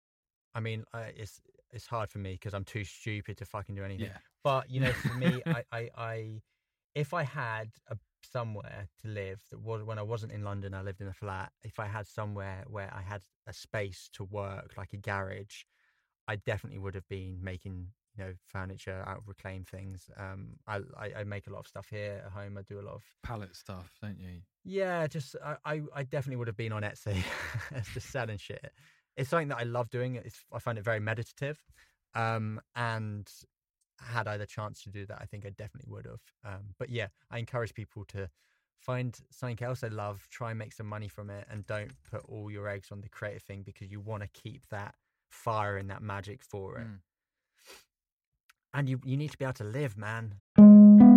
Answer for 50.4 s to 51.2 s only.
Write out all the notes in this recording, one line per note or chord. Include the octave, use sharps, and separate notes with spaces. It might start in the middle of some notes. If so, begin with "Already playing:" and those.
G#3
B3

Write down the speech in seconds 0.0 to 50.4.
I mean, I, it's it's hard for me because I'm too stupid to fucking do anything. Yeah. But you know, for me, I, I, I, if I had a somewhere to live that was when I wasn't in London, I lived in a flat. If I had somewhere where I had a space to work, like a garage, I definitely would have been making you know furniture out of reclaimed things. Um, I, I, I make a lot of stuff here at home. I do a lot of Pallet stuff, don't you? yeah, just I, I, I definitely would have been on Etsy, just selling shit. It's something that I love doing. It's I find it very meditative, um, and had I the chance to do that, I think I definitely would have. Um, but yeah, I encourage people to find something else they love, try and make some money from it, and don't put all your eggs on the creative thing because you want to keep that fire and that magic for it. Mm. And you you need to be able to live, man.